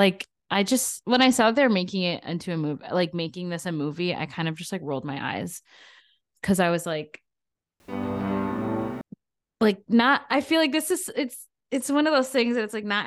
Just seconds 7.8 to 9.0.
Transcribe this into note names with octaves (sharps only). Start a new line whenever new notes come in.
G2 B3
C2
G2 B3
B3
A2 C3
G3
C3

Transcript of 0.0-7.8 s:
Like I just when I saw they're making it into a movie, like making this a movie, I kind of just like rolled my eyes because I was like,